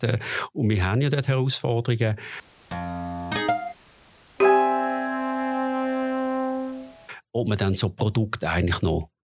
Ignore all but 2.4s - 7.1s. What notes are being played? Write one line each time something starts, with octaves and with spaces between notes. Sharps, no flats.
F2
D#4 G#4
F5
C4 G4 D5 E5 G#5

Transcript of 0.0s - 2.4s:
Äh, und wir haben ja dort Herausforderungen,